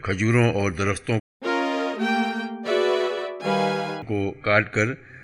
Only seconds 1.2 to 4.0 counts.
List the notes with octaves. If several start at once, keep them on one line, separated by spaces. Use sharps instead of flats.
C#4 F4 A#4 D#5
A3 A#3 G4 G5
F#4 G#4 B4 D5 E5
D#3 G3 B4 F5 G#5